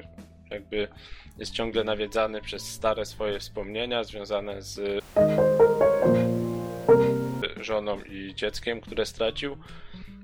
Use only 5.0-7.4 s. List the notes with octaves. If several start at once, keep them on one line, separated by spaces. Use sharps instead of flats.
D#3 G#3 D#5
C5
A#4
C#5
A#2 F3 A#3 C5
C3 G3 A#3 A#4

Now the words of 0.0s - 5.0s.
jakby jest ciągle nawiedzany przez stare swoje wspomnienia związane z